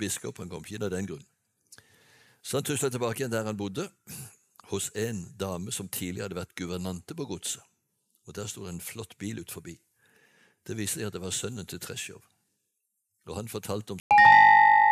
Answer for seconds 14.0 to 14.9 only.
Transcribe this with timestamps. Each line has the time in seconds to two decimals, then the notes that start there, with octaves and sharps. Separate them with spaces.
14.11 G#5
14.18 A#6
14.25 A5
14.32 B6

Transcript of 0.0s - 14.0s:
biskop, han kom ikke inn av den grunn. Så han tusla tilbake igjen der han bodde, hos en dame som tidligere hadde vært guvernante på godset. Og Der sto en flott bil ut forbi. Det viste seg at det var sønnen til Tresjov. Og han fortalte om